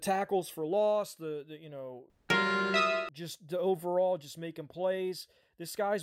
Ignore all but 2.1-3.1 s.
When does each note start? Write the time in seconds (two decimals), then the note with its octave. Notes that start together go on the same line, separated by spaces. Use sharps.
2.30 F#3 G3 F4 A#4
2.74 E5 D#6 E6